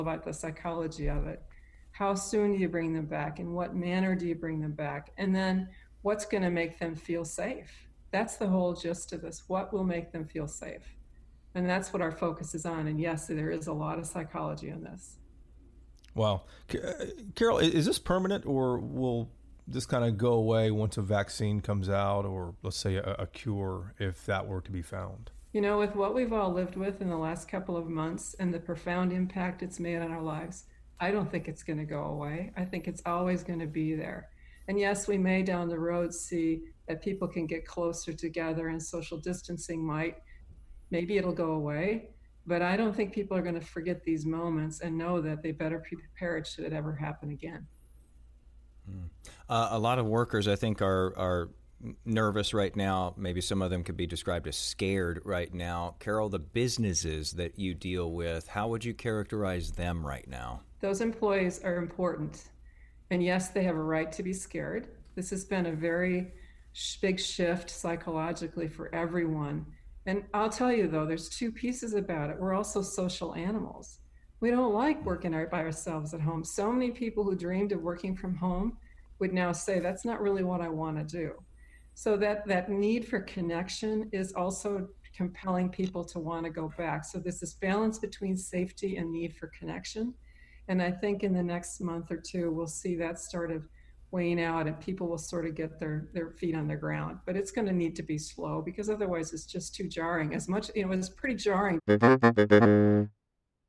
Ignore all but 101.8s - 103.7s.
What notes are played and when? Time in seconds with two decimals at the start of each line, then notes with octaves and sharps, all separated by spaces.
101.88 G#2
102.02 A#2
102.08 C3
102.23 A#2
102.37 G#2
102.51 G#2
102.60 A#2
102.66 G#2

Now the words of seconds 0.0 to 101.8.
about the psychology of it. How soon do you bring them back? In what manner do you bring them back? And then what's going to make them feel safe? That's the whole gist of this. What will make them feel safe? And that's what our focus is on. And yes, there is a lot of psychology in this. Wow. Uh, Carol, is this permanent or will this kind of go away once a vaccine comes out or let's say a, a, cure if that were to be found? You know, with what we've all lived with in the last couple of months and the profound impact it's made on our lives, I don't think it's going to go away. I think it's always going to be there. And yes, we may down the road see that people can get closer together and social distancing might, maybe it'll go away. But I don't think people are going to forget these moments and know that they better be prepared should it ever happen again. Mm. Uh, a lot of workers, I think, are are nervous right now. Maybe some of them could be described as scared right now. Carol, the businesses that you deal with, how would you characterize them right now? Those employees are important. And yes, they have a right to be scared. This has been a very big shift psychologically for everyone. And I'll tell you though, there's two pieces about it. We're also social animals. We don't like working by ourselves at home. So many people who dreamed of working from home would now say that's not really what I want to do. So that that need for connection is also compelling people to want to go back. So there's this balance between safety and need for connection. And I think in the next month or two, we'll see that sort of weighing out and people will sort of get their, their feet on the ground. But it's going to need to be slow because otherwise it's just too jarring. As much, you know, it's pretty jarring